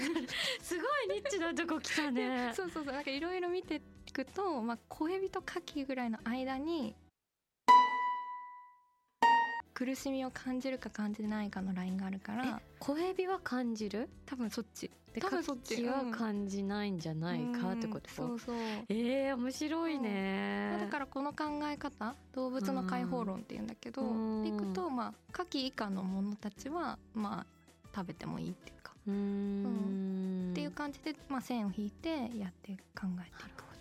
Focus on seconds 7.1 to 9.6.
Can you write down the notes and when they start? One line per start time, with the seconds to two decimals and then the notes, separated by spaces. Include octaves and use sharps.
7.68 B5
9.22 A#5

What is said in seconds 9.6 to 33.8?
苦しみを感じるか感じないかのラインがあるから小エビは感じる？多分そっち。で多分そっち。は感じないんじゃないかってこと、うんそうそう。えー、面白いね、だからこの考え方動物の解放論っていうんだけど、うん。でいくとまあ牡蠣以下のものたちはまあ食べてもいいっていうか、うーん。っていう感じで、まあ、線を引いてやって考えていなるく。